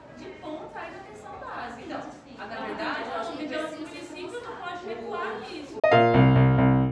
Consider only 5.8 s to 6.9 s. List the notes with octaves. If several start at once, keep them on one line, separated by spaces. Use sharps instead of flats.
D#5
A#2 F5
C2
C2
C2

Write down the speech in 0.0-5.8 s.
de ponta aí da atenção básica. Então. Ah, na verdade, então, acho que então, município não pode recuar nisso.